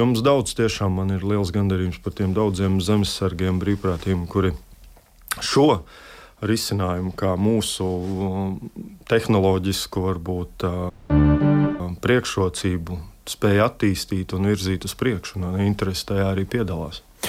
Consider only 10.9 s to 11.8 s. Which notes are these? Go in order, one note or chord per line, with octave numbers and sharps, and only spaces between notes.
D2 D4
D3 G3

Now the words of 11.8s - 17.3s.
priekšrocību, spēja attīstīt un virzīt uz priekšu, un interesi tajā arī piedalās.